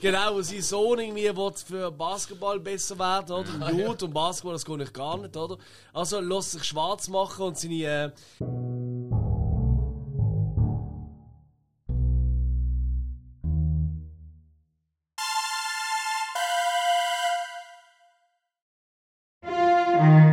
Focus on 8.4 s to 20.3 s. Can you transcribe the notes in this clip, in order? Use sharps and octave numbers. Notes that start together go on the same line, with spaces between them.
B2
D#1 G#1 C#2
B1 D3 A3
C#3
G#1
D1 D2 A#2
B1
D#2
A5 C6 F6 A6
F5 B5 F#6 G6
F4
D#3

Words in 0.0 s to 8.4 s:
genau, wo sein Sohn irgendwie will für Basketball besser werden, oder? Und Jude und Basketball, das geht ich gar nicht, oder? Also lässt sich schwarz machen und seine äh,